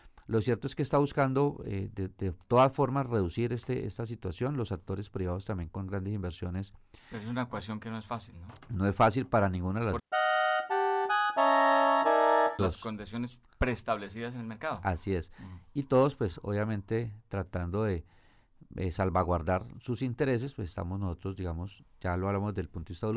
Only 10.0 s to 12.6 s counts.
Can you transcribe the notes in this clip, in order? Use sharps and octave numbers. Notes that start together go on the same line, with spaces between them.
D#5 F#5 F6
G4 F#5 A5
G#5 D#6 F#6
C#4 C#5 D#5 E5 A5 A#5
D#4 A#4 D5 E5 G#5 A5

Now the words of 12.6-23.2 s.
Por las condiciones preestablecidas en el mercado. Así es. Y todos, pues, obviamente, tratando de salvaguardar sus intereses, pues estamos nosotros, digamos, ya lo hablamos del punto de vista del